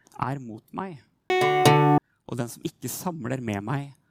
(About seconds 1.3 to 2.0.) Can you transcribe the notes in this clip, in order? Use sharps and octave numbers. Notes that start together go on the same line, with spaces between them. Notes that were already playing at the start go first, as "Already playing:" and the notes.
Already playing: F#4
D3
D3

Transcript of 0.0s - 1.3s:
er mot meg.